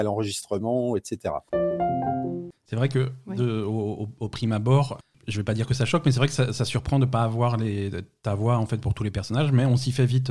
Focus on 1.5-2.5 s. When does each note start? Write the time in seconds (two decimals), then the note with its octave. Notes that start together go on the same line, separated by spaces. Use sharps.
1.53 F3 D5
1.71 F3
1.80 F5
1.88 C3
2.02 G5
2.06 C3 F5
2.24 F3